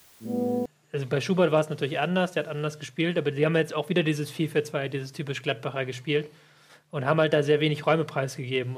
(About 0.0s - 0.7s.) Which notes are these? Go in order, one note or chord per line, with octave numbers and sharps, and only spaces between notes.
A2 G3 B3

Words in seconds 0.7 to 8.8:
Also bei Schubert war es natürlich anders, der hat anders gespielt, aber die haben jetzt auch wieder dieses 4-4-2, dieses typisch Gladbacher gespielt und haben halt da sehr wenig Räume preisgegeben.